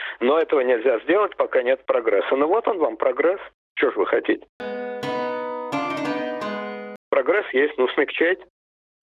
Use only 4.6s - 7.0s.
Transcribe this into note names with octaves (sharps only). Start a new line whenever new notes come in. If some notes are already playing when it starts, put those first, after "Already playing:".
Already playing: G#3 B3
B3 D#4
D4 F4
D#4
D4
B3 D#4
G#3 B3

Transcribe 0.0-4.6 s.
Но этого нельзя сделать, пока нет прогресса. Ну вот он вам прогресс. Что же вы хотите?